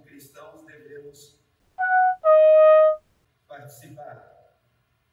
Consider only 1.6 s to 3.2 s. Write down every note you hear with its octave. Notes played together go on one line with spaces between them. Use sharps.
F#5
D#5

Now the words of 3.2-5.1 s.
participar.